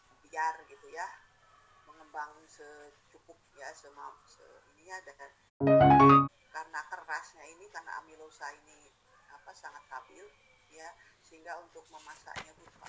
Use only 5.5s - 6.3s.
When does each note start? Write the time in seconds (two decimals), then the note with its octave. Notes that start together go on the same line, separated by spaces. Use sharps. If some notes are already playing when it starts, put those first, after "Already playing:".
5.60 C#3
5.67 D#5
5.80 C#2 F#5
5.90 G#5
5.99 C#3 C#6
6.09 D#6